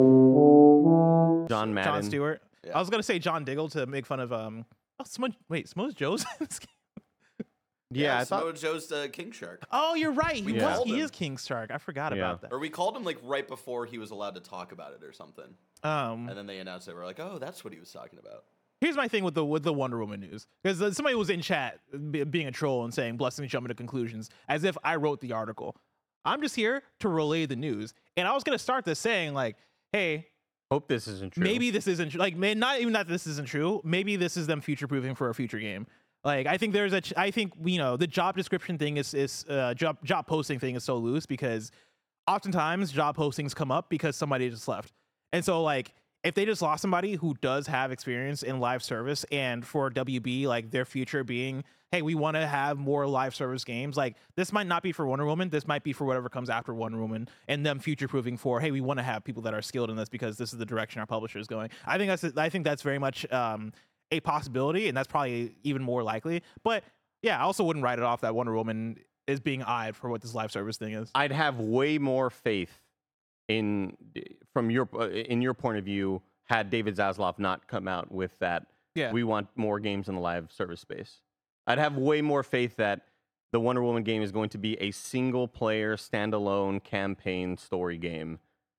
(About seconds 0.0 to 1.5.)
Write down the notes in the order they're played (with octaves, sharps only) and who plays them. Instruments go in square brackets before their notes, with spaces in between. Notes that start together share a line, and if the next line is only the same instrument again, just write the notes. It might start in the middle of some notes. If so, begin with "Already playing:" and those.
Already playing: [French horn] C3
D3
E3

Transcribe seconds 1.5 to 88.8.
John Stewart. Madden. John Stewart. Yeah. I was gonna say John Diggle to make fun of um. Oh, Smudge, wait, Samoa Joe's. in this game? Yeah, I thought. Samoa Joe's uh, King Shark. oh, you're right. He We was. He is King Shark. I forgot Yeah. about that. Or we called him like right before he was allowed to talk about it or something. Um, And then they announced it. We're like, oh, that's what he was talking about. Here's my thing with the with the Wonder Woman news because uh, somebody was in chat be, being a troll and saying blessings jumping to conclusions as if I wrote the article. I'm just here to relay the news, and I was gonna start this saying like, hey, Hope this isn't true. maybe this isn't tr- like man, not even that this isn't true. Maybe this is them future proofing for a future game. Like I think there's a ch- I think you know the job description thing is is uh, job job posting thing is so loose because oftentimes job postings come up because somebody just left. And so like if they just lost somebody who does have experience in live service and for WB like their future being hey we want to have more live service games like this might not be for Wonder Woman this might be for whatever comes after Wonder Woman and them future proving for hey we want to have people that are skilled in this because this is the direction our publisher is going. I think that's I think that's very much um a possibility and that's probably even more likely. But yeah, I also wouldn't write it off that Wonder Woman is being eyed for what this live service thing is. I'd have way more faith in from your uh, in your point of view had David Zaslav not come out with that. Yeah. we want more games in the live service space. I'd have way more faith that the Wonder Woman game is going to be a single player standalone campaign story game,